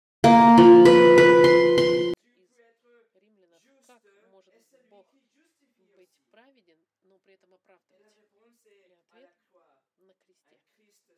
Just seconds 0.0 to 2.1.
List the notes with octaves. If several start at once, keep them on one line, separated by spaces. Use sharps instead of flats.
A#3
F3
B4
B4
C6
C6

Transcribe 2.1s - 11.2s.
из Римлянах, как может Бог быть праведен, но при этом оправдывать? И ответ— на кресте,